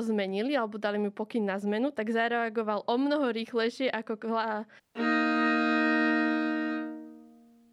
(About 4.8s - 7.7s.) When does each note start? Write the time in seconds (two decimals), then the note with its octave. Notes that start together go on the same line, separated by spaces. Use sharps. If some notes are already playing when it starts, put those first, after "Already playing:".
4.96 A#3 D#4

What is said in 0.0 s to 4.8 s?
zmenili alebo dali mu pokyn na zmenu, tak zareagoval o mnoho rýchlejšie ako kla-